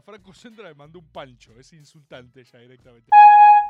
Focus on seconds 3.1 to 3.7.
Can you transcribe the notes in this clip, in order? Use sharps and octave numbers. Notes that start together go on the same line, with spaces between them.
G#5